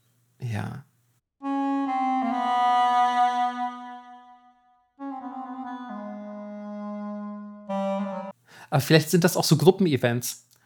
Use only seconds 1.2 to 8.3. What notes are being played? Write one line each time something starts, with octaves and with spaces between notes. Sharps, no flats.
C#4
C4
A#3
B3
C#4
C4
B3
C4
B3
C4
B3
G#3
G3
G#3
G3
F#3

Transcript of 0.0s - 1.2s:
Ja.